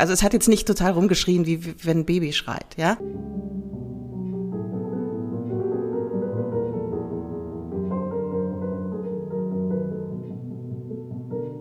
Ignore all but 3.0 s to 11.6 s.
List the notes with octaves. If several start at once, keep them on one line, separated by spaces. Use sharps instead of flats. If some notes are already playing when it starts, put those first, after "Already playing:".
Already playing: C#2 G4
C#2
G3
G3
B2
B2
F#3
F#3 G4
A2 G#4
B3 A4
G#4
B3
A4
A2
A#2
A#2 F#4
G4
B3 G#4
A4
B3 A#4
A#4
G3
B4
A#2 B4
E2 A#4
F3 A4
E2 G#4
E2
E2
E2
F#2 G4
D3 C5
D3 A#4
F#2 A#4
F#2
B4
F#2
A3 G#4
A#4
D#3 A4
F#3 A#4
F#2 A#4
D#3 B4
A3 A4
B2
B2
B2
B2
A3
B2
D3 A#4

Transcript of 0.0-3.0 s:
Also es hat jetzt nicht total rumgeschrien, wie, wie wenn ein Baby schreit, ja.